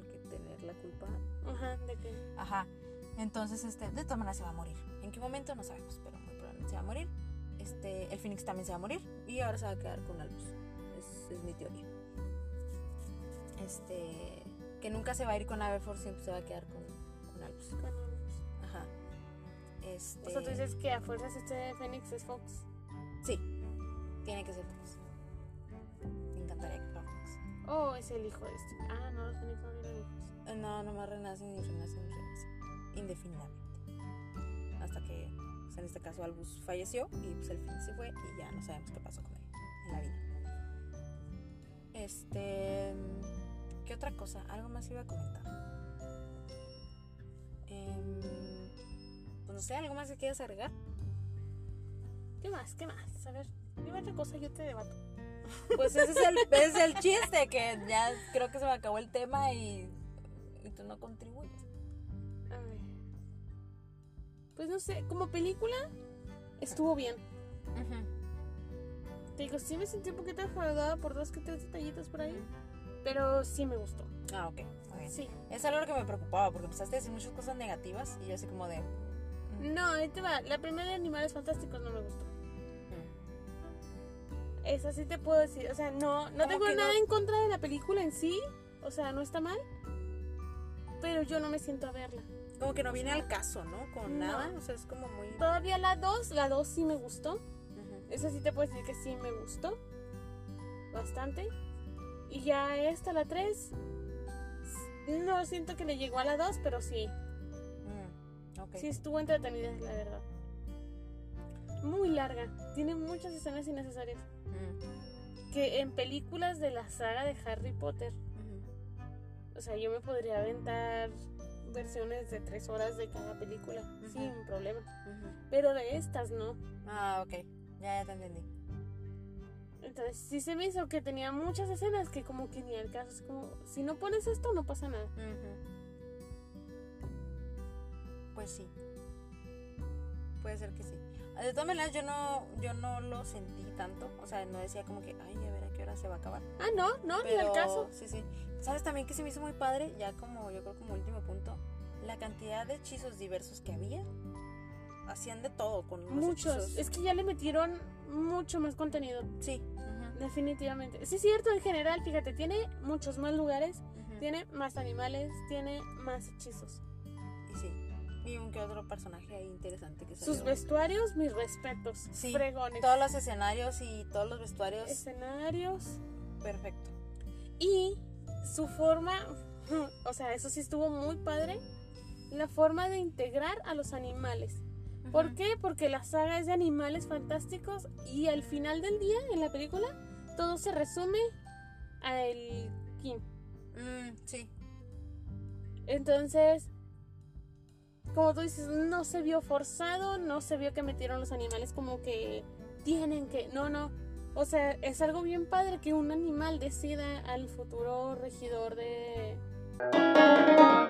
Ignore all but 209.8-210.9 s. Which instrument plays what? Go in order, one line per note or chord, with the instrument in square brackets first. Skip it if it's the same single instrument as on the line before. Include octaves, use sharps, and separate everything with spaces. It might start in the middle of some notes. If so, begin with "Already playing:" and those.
Already playing: [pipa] B2
[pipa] C#4 [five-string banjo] E4
[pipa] C#4 [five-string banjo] D#4
[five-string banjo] D4
[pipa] B2 [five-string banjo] E4
[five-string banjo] D#4
[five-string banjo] C#4 [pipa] D#4
[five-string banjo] A#3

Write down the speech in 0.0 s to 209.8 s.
El que tener la culpa. Ajá, de que. Ajá. Entonces, este, de todas maneras se va a morir. ¿En qué momento? No sabemos, pero muy probablemente se va a morir. Este, el Phoenix también se va a morir. Y ahora se va a quedar con Albus. Es, es mi teoría. Este, que nunca se va a ir con Aberforth, siempre se va a quedar con, con Albus. con- Ajá. Este, O sea, tú dices que a fuerzas este Fénix es Fox. Sí, tiene que ser Fox. Me encantaría que fuera Fox. Oh, es el hijo de este. Ah, no, los Fénix no tienen hijos. Eh, No, nomás renacen y renacen y renacen. Indefinidamente. Hasta que, pues, en este caso, Albus falleció y pues el fin se fue y ya no sabemos qué pasó con él en la vida. Este. ¿Qué otra cosa? Algo más iba a comentar. Em, pues no sé, ¿algo más que quieras agregar? ¿Qué más? ¿Qué más? A ver, dime otra cosa, yo te debato. Pues ese es el, ese es el chiste, que ya creo que se me acabó el tema y, y tú no contribuyes. A ver. Pues no sé, como película estuvo bien. Te digo, sí me sentí un poquito defraudada por dos que tres detallitos por ahí. Pero sí me gustó. Ah, ok. ok. Sí. Es algo que me preocupaba porque empezaste a decir muchas cosas negativas y yo así como de... mm, No, ahí te va. La primera de Animales Fantásticos no me gustó. mm. Esa sí te puedo decir. O sea, no, no ¿Cómo tengo no? nada en contra de la película en sí. O sea, no está mal. Pero yo no me siento a verla. como que no viene al caso, ¿no? Con No. nada, o sea, es como muy... Todavía la 2, la 2 sí me gustó. Ujú. Esa sí te puedo decir que sí me gustó. Bastante. Y ya esta, la 3. No siento que le llegó a la 2, pero sí. Mm. Sí estuvo entretenida, la verdad. Muy larga. Tiene muchas escenas innecesarias. Mm, Que en películas de la saga de Harry Potter. O sea, yo me podría aventar versiones de 3 horas de cada película. Sin problema. Pero de estas no. Ah, ok. Ya, ya te entendí. Entonces sí se me hizo que tenía muchas escenas que como que ni al caso. Es como, si no pones esto no pasa nada. Ujú. Pues sí. Puede ser que sí. De todas maneras, yo no, yo no lo sentí tanto. O sea, no decía como que, ay, a ver a qué hora se va a acabar. Ah, no, no, ni al Pero, caso. Sí, sí. ¿Sabes también que se me hizo muy padre? Ya como, yo creo como último punto. La cantidad de hechizos diversos que había. Hacían de todo con los Muchos. hechizos. Es que ya le metieron mucho más contenido. Sí. Definitivamente. Sí, es cierto, en general, fíjate, tiene muchos más lugares, tiene más animales, tiene más hechizos. Y sí. Y un que otro personaje ahí interesante que Sus vestuarios, mis respetos. Sí, Fregones. Todos los escenarios y todos los vestuarios. Escenarios. Perfecto. Y su forma, o sea, eso sí estuvo muy padre. La forma de integrar a los animales. ¿Por qué? Porque la saga es de animales fantásticos y al final del día, en la película, todo se resume a el King. Mm, sí. Entonces, como tú dices, no se vio forzado, no se vio que metieron los animales como que tienen que... No, no. O sea, es algo bien padre que un animal decida al futuro regidor de,